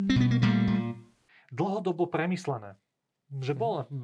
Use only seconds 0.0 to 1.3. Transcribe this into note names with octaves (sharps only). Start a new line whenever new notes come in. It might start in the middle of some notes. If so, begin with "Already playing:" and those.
Already playing: G3
C4
B2 B3
A#3
A#2 G3 A3
A#2